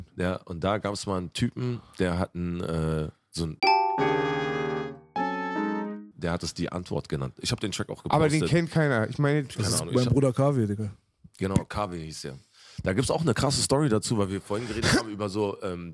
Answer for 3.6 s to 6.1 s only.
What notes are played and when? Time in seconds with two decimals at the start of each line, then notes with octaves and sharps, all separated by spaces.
3.63 F#4 G4 F5 G5 A5
3.98 D#2 C#3 A#3 D4 G4 G#4 C#7
5.16 F#3 C4 C#4 A4 G#5
5.56 G#3 D#4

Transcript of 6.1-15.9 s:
der hat es die Antwort genannt. Ich habe den Track auch gepostet. Aber den kennt keiner. Ich meine, Keine Ahnung. Mein Bruder KW, Digga. genau, KW hieß der. Da gibt's auch eine krasse Story dazu, weil wir vorhin geredet haben über so ähm,